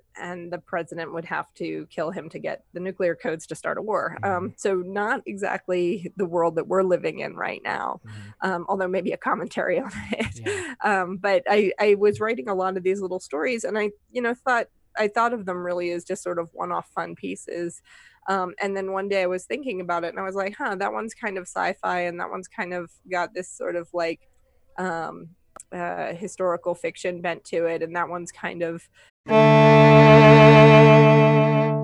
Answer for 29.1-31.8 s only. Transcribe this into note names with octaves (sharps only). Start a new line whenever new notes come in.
D3 A3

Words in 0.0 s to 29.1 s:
and the president would have to kill him to get the nuclear codes to start a war. Um, so not exactly the world that we're living in right now, Mhm. um, although maybe a commentary on it. Yeah. Um, but I, I was writing a lot of these little stories, and I, you know, thought I thought of them really as just sort of one-off fun pieces. Um, and then one day I was thinking about it, and I was like, "Huh, that one's kind of sci-fi, and that one's kind of got this sort of like um, uh, historical fiction bent to it, and that one's kind of